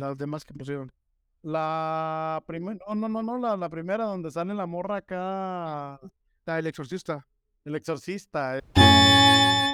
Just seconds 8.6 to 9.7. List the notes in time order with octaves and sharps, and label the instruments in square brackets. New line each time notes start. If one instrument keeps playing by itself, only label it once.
[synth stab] F#2 A2 [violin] C#4 A6 [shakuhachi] G#5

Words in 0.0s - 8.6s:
las demás que pusieron. La primera, no, no, no, no, la, la primera donde sale la morra acá, La del exorcista. el exorcista,